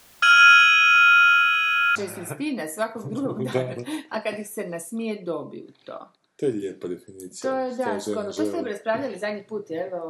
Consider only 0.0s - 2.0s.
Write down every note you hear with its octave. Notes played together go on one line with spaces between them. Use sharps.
E6 F6 G#6 D#7 F#7